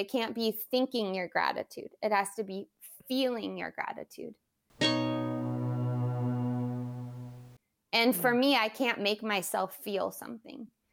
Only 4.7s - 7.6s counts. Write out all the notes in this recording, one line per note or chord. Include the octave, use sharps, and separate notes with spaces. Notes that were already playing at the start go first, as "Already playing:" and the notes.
B2 D#4 C#5 C#6